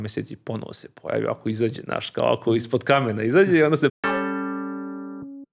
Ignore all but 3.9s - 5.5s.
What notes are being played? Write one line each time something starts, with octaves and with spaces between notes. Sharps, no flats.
G3 C#4 A4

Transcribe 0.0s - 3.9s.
meseci ponovo se pojavi, ako izađe, znaš, kao ako ispod kamena izađe i onda se